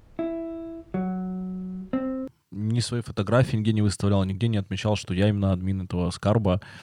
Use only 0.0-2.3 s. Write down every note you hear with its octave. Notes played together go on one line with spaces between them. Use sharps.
E4
F#3
C4